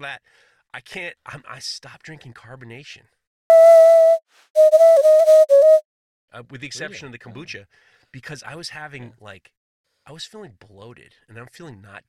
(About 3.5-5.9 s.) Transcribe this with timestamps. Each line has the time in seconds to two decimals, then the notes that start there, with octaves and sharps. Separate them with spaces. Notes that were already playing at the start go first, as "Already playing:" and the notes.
Already playing: E5
4.56 D#5
4.72 D#5
4.79 E5
4.97 C#5
5.03 D#5
5.20 E5
5.26 D#5
5.50 C#5
5.62 D#5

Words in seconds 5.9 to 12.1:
uh, with the exception of the kombucha, because I was having like, I was feeling bloated and I'm feeling not